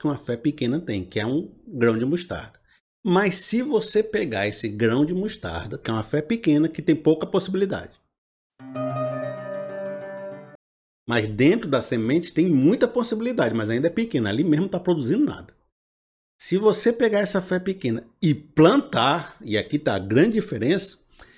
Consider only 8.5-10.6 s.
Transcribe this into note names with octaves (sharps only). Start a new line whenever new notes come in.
C3
C3 D#5
C3 F5
D#5
C3
D5
G3 D#5
G3
D3
G3
D3
G3
G3
D3